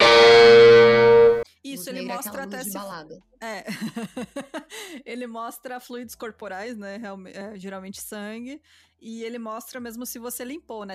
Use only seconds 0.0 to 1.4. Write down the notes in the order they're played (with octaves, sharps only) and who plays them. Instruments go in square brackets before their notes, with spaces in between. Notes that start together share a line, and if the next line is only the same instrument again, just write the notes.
[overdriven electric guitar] A#4 D5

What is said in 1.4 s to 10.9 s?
Isso, luz ele negra é mostra até se balada. É. ele mostra fluidos corporais, né? É, geralmente sangue. E ele mostra mesmo se você limpou, né?